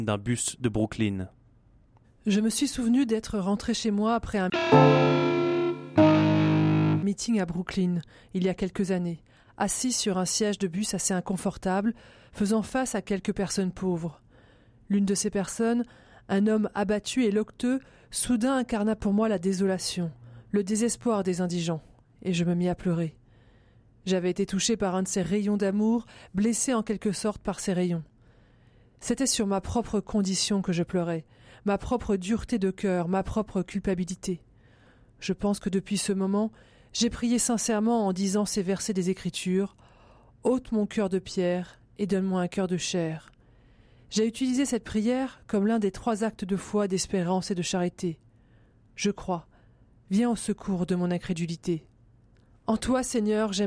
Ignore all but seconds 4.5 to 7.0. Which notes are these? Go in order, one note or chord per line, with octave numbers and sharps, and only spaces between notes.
F4 E5
D3 C4 A4
G#2 D#3 D#4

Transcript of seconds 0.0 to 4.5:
d'un bus de Brooklyn. Je me suis souvenu d'être rentré chez moi après un